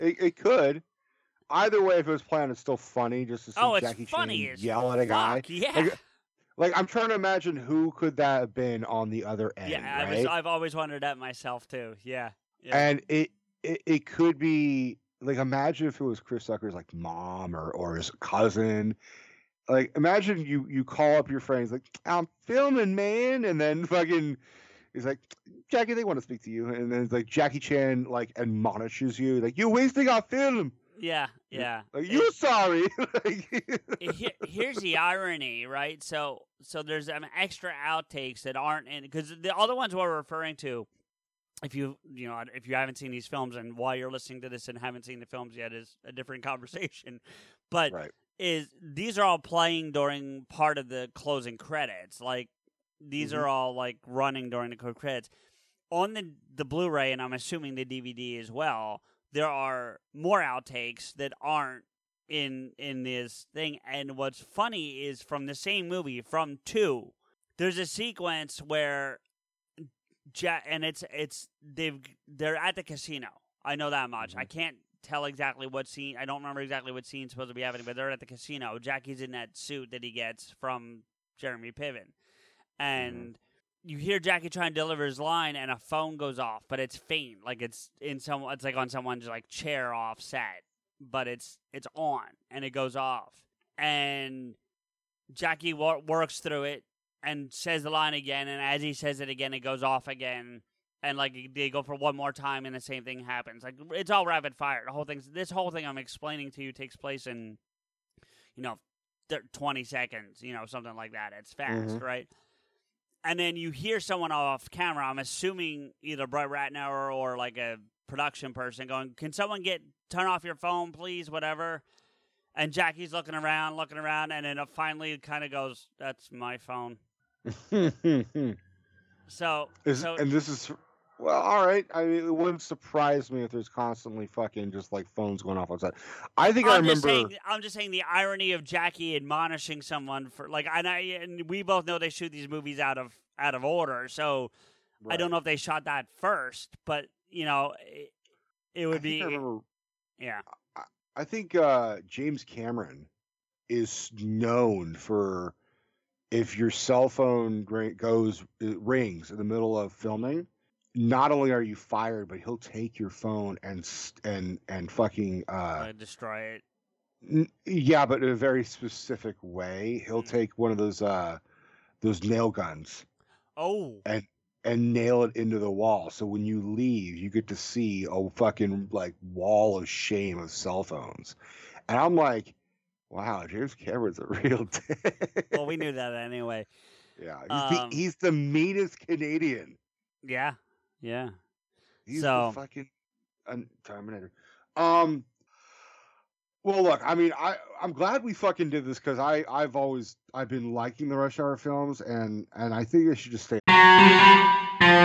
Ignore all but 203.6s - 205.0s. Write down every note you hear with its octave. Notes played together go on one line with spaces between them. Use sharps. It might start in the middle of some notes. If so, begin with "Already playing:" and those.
F#3
G3
F#3
G3
F3